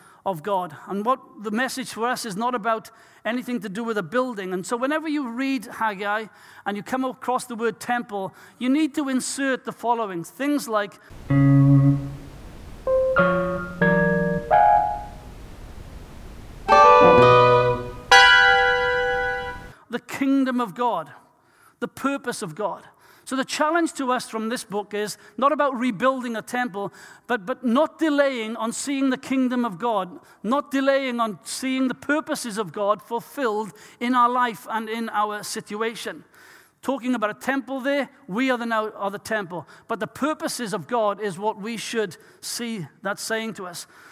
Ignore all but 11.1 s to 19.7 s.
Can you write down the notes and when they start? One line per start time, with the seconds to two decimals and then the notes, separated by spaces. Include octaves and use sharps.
11.30 C#3
12.87 C5
13.16 F3 C#5 D#6 F6
13.81 E3 F#3 A#4 D5 G#6
14.51 D#5 F5 F#5 G#5
16.69 A4 D5 G5
16.84 B4
17.01 F3 B3 D4
17.18 B2 D5 D#5
18.11 B4 G5 F6 F#6 G#6 B6